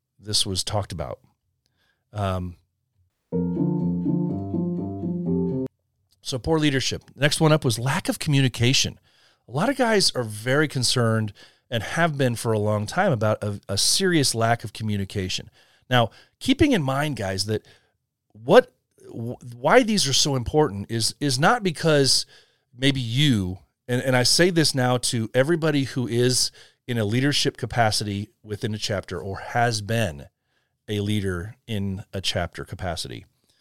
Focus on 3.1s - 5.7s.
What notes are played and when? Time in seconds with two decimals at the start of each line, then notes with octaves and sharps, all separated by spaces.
3.32 F2 A#4
3.56 D3 F3
3.81 F2
4.05 D3 F3
4.29 G2
4.54 F3
4.78 G2
5.03 F3
5.26 F2 G4
5.51 C3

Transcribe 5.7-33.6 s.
so poor leadership. Next one up was lack of communication. A lot of guys are very concerned and have been for a long time about a, a serious lack of communication. Now, keeping in mind, guys, that what why these are so important is is not because maybe you and, and I say this now to everybody who is in a leadership capacity within a chapter or has been a leader in a chapter capacity.